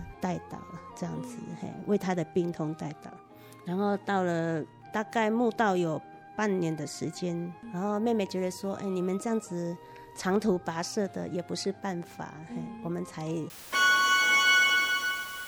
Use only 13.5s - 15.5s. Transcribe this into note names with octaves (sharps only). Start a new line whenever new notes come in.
C#6 F#6